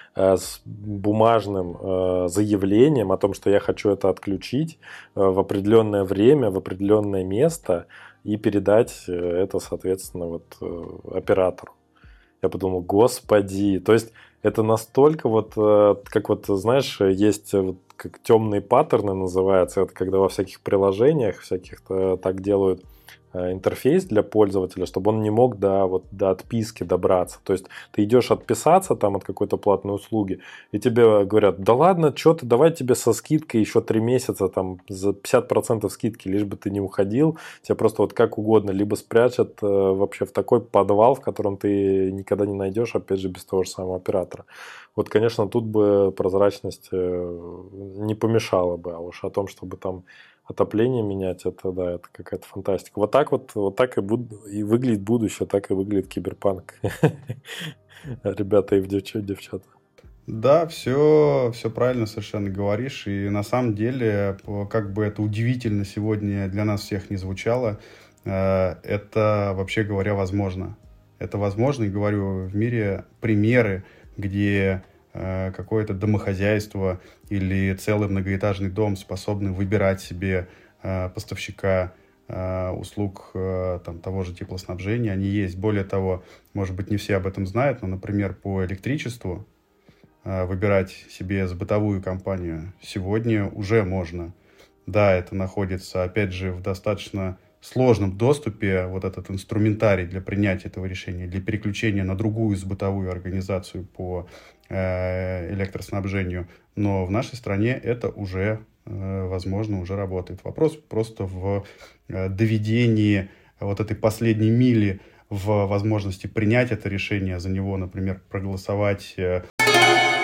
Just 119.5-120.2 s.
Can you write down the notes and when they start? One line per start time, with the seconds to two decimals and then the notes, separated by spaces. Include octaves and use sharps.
119.59 A4
119.67 G#4
119.74 F4
119.82 F#5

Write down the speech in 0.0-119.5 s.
э, с бумажным э, заявлением о том, что я хочу это отключить э, в определенное время, в определенное место и передать это, соответственно, вот оператору. Я подумал, господи, то есть это настолько вот, как вот, знаешь, есть вот как темные паттерны называется, это когда во всяких приложениях всяких так делают, интерфейс для пользователя, чтобы он не мог до, вот, до отписки добраться. То есть ты идешь отписаться там от какой-то платной услуги, и тебе говорят, да ладно, что ты, давай тебе со скидкой еще 3 месяца там за 50% скидки, лишь бы ты не уходил, тебя просто вот как угодно, либо спрячут э, вообще в такой подвал, в котором ты никогда не найдешь, опять же, без того же самого оператора. Вот, конечно, тут бы прозрачность э, не помешала бы, а уж о том, чтобы там отопление менять, это да, это какая-то фантастика. Вот так вот, вот так и, буд... и выглядит будущее, так и выглядит киберпанк. Ребята и в девчата. Да, все, все правильно совершенно говоришь. И на самом деле, как бы это удивительно сегодня для нас всех не звучало, э, это, вообще говоря, возможно. Это возможно, и говорю, в мире примеры, где какое-то домохозяйство или целый многоэтажный дом способны выбирать себе э, поставщика э, услуг там, того же теплоснабжения, они есть. Более того, может быть, не все об этом знают, но, например, по электричеству выбирать себе с бытовую компанию сегодня уже можно. Да, это находится, опять же, в достаточно сложном доступе вот этот инструментарий для принятия этого решения, для переключения на другую бытовую организацию по э, электроснабжению. Но в нашей стране это уже э, возможно, уже работает. Вопрос просто в э, доведении вот этой последней мили в возможности принять это решение, за него, например, проголосовать